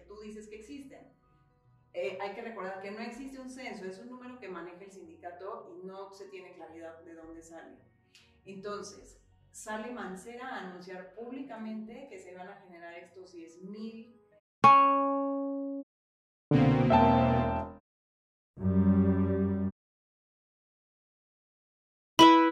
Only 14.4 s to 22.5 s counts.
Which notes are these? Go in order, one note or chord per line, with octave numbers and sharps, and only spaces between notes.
C#4
C2 B2 D3 A#3 C4
E1 E5 G5 A5
F#2 G3
E4 B4 E5 B5